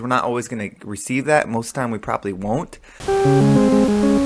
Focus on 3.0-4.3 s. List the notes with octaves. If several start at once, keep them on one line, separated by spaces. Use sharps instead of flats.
G4
C#3
G#3
C4
G#3
G#3
C#4